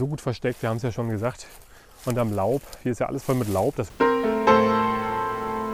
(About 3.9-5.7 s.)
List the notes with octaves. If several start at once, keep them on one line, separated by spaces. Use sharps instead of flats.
C4 A#4
A3
A2 A4 C5